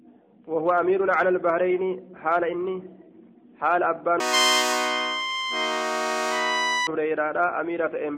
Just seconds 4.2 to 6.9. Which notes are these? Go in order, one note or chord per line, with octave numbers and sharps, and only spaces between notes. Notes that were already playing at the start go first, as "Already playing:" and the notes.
Already playing: B3 D#4 F#4
C6
C6
A#3 D#4 F#4
B5